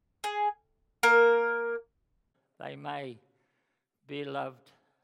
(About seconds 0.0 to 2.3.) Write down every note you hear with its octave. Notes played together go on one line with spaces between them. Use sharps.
G#4
A#3 A#4